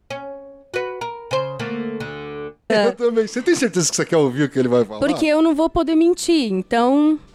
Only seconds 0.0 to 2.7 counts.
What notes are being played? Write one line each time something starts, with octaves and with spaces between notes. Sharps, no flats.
C#4
F#4 B4
A#4
C#3 C5
D3 A3 A#3
D2 D3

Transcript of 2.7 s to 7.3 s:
Eu também, eu também. Você tem certeza que você quer ouvir o que ele vai falar? Porque eu não vou poder mentir, então.